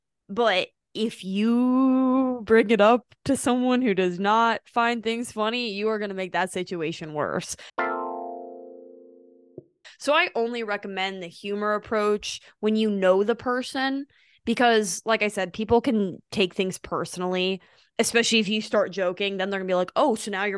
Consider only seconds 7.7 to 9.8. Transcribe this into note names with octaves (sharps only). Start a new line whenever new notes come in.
A#3 C4 F4 A4 E5 F5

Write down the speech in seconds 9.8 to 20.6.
So I only recommend the humor approach when you know the person because like I said, people can take things personally, especially if you start joking, then they're going to be like, "Oh, so now you're